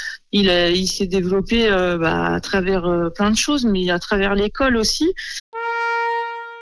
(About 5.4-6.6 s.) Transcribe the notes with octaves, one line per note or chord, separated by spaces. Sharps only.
A#4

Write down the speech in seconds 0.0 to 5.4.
il, a- il s'est développé euh, bah, à travers euh, plein de choses, mais à travers l'école aussi.